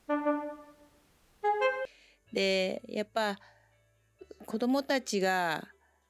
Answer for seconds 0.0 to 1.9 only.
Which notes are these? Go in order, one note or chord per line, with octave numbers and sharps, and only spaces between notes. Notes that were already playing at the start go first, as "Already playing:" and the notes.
D4
D4
G#4
C5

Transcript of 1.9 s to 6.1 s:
でやっぱ子供たちが